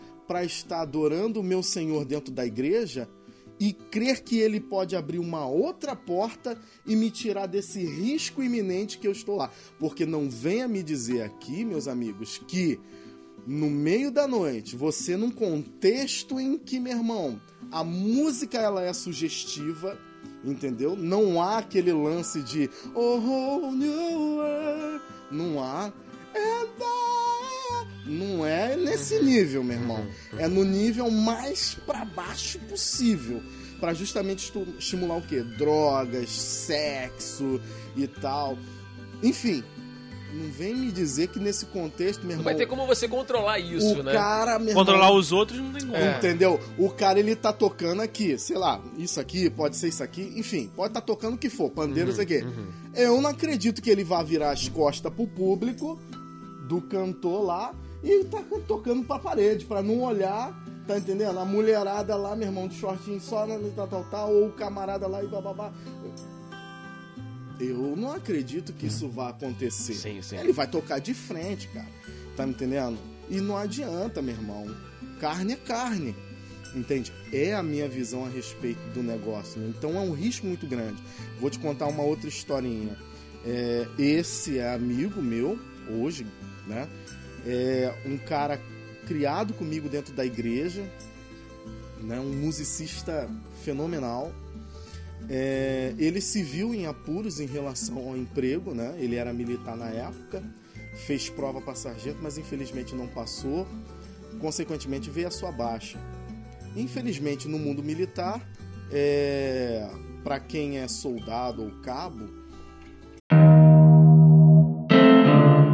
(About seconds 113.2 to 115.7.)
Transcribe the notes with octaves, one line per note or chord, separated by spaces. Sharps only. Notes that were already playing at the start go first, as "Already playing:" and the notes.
D#2
A3 C4
C#2 D3